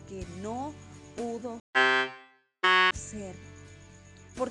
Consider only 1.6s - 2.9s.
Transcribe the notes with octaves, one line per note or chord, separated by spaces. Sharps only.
C3
F#3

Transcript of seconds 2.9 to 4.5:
ser. ¿Por